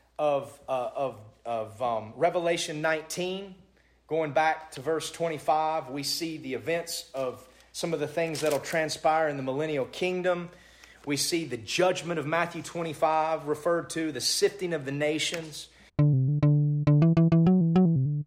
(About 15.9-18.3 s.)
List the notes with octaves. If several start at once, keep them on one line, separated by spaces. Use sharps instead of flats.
D3
C3
D3
D3
D3
E3
E3
E3
F#3
E3
F#3
E3
C3
D3